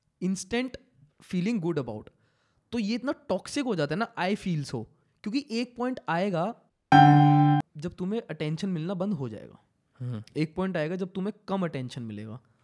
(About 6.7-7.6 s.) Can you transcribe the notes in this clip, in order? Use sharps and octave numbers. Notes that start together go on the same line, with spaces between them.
D3 G5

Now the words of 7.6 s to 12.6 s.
जब तुम्हें अटेंशन मिलना बंद हो जाएगा। एक पॉइंट आएगा जब तुम्हें कम अटेंशन मिलेगा।